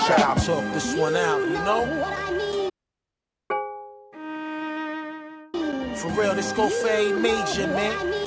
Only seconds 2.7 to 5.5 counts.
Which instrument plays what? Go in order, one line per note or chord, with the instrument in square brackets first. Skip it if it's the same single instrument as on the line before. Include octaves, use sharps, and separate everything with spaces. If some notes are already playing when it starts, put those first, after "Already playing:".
[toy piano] G#4 C5 G#5
[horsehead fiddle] D#4